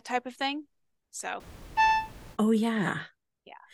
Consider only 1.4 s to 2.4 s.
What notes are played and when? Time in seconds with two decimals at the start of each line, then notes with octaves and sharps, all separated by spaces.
1.77 A5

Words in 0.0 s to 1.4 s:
type of thing. So.